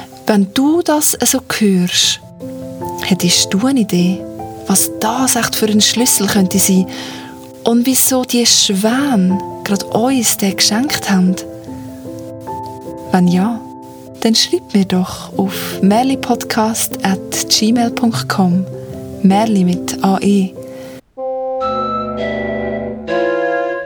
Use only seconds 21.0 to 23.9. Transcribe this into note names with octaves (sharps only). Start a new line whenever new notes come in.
C4
D2 B2 E6
G2 E5
E3 F4 C#5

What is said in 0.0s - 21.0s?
wenn du das so hörst, hättest du eine Idee, was das echt für ein Schlüssel könnte sein und wieso die Schwäne gerade uns den geschenkt haben? Wenn ja, dann schreib mir doch auf merlipodcast.gmail.com Merli mit AE.